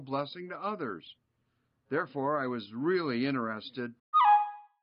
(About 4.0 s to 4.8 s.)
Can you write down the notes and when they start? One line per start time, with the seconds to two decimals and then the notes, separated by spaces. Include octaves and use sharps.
4.14 D#6
4.20 B5
4.25 G#5